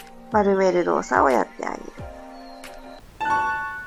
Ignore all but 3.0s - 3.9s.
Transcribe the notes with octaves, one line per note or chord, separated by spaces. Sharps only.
A5 C#6 F#6